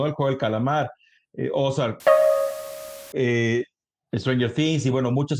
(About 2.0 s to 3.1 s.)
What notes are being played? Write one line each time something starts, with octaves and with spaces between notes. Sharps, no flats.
C#5 D#5 D#6